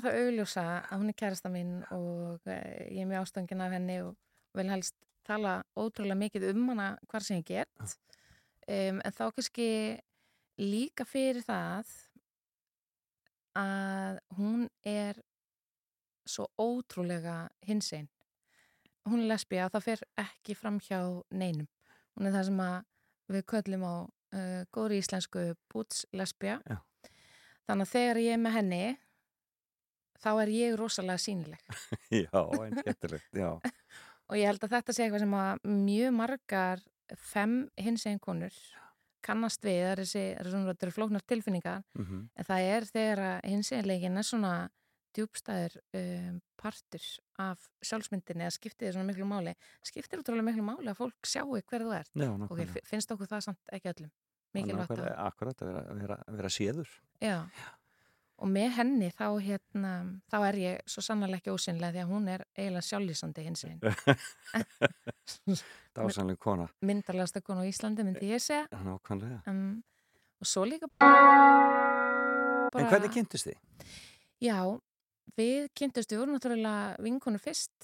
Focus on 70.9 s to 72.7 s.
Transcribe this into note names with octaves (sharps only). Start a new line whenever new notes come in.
B3 C#4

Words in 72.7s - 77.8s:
bara... En hvernig kynntist þið? Já, við kynntumst, við vorum náttúrulega vinkonu fyrst,